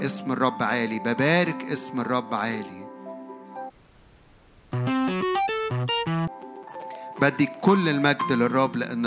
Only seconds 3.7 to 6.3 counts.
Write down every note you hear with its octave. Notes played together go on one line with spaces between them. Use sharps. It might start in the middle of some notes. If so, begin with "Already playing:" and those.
B2
C4
F#3
F#4
G5
A4
B2
A#4
E3